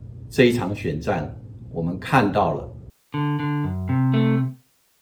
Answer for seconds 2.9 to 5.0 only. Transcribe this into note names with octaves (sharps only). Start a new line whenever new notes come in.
D3
D3
F#2
C3
A3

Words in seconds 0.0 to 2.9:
这一场选战。我们看到了